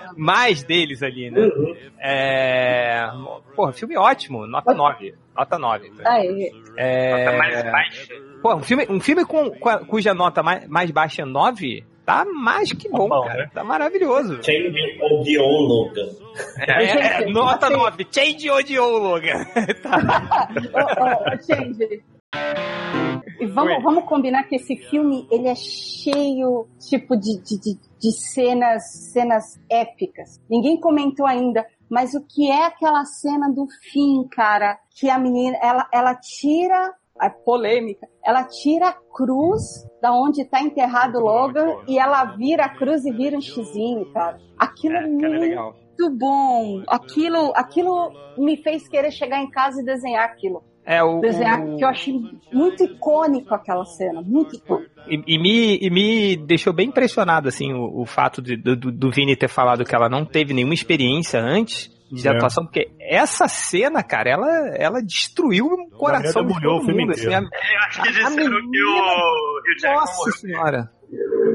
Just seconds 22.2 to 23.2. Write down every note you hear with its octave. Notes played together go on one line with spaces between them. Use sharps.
D3 A3 D5 F#5
F3 G#3
C3 D#3 E3 C4 F#4 F6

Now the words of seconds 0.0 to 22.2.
mais deles ali, né? É. Porra, filme ótimo, nota 9. Nota 9. Aí, É... Nota mais baixa. Pô, um filme, um filme com, com a- cuja nota mais, mais baixa é 9, tá mais que bom, bom, cara. né? Tá maravilhoso. Change old Logan. É, é, Gente, nota assim- 9. Change odiou, Logan. tá. Ô, ô, Change,